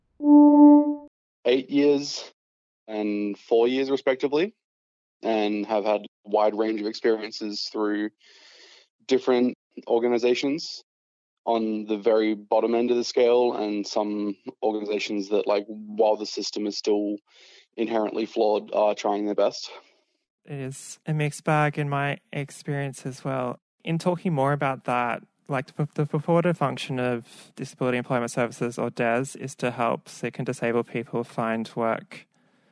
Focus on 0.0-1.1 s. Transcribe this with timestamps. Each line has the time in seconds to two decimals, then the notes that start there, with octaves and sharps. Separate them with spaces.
0.23 D4
0.51 D4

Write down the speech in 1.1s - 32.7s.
eight years and four years, respectively, and have had a wide range of experiences through different organizations on the very bottom end of the scale and some organizations that like while the system is still inherently flawed are trying their best it is a mixed bag in my experience as well. In talking more about that, like the, the purported function of Disability Employment Services or DES is to help sick and disabled people find work.